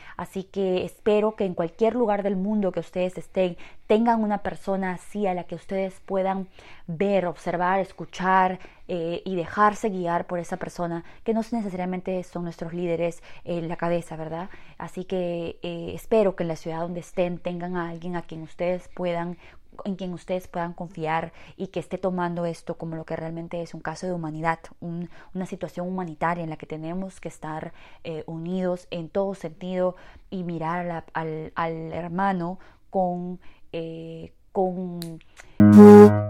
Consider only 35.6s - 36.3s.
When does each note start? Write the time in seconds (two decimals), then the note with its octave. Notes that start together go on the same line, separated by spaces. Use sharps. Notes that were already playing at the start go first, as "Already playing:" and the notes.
Already playing: G#2
35.74 G#3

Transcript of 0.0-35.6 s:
Así que espero que en cualquier lugar del mundo que ustedes estén, tengan una persona así a la que ustedes puedan ver, observar, escuchar eh, y dejarse guiar por esa persona, que no necesariamente son nuestros líderes en la cabeza, ¿verdad? Así que eh, espero que en la ciudad donde estén tengan a alguien a quien ustedes puedan en quien ustedes puedan confiar y que esté tomando esto como lo que realmente es un caso de humanidad, una situación humanitaria en la que tenemos que estar eh, unidos en todo sentido y mirar al, hermano con, eh, con